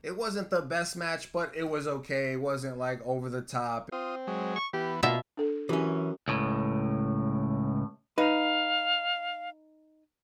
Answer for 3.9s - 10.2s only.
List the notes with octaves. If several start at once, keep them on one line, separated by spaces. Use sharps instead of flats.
C4 F4 D#6
F#3 G#3
C#6
E3 B3 G4
B2 A#3 F4 E5
D4 A4
F#2 E3 C#4 G4
C#2 A2
D#4 B4 F5